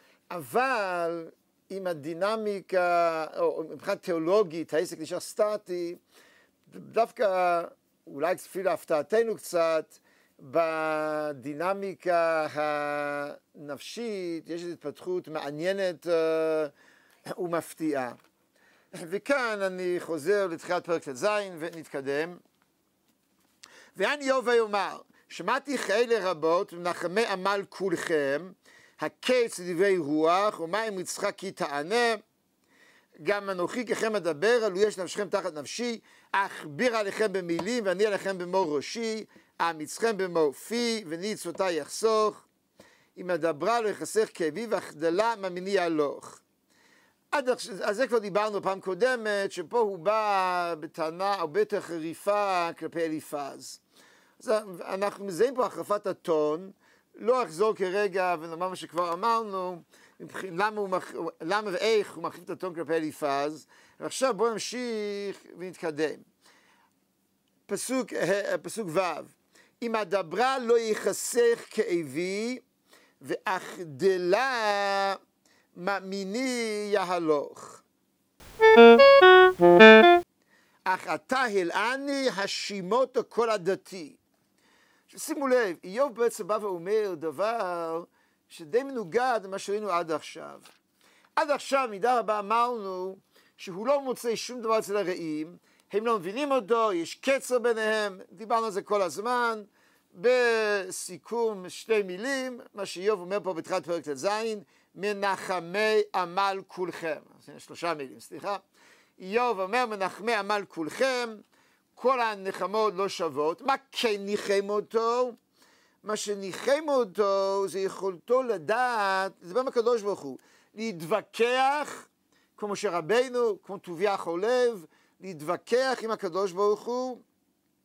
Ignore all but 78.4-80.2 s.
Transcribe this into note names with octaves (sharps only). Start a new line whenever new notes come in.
A4
A#3
C#5
F#4
F3
A3
F4